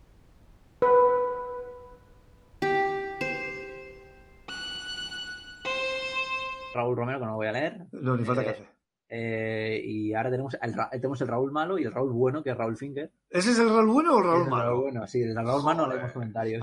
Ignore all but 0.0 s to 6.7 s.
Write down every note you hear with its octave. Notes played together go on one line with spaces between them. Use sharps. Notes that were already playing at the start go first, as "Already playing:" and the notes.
B4
G4
C5
F#6
C5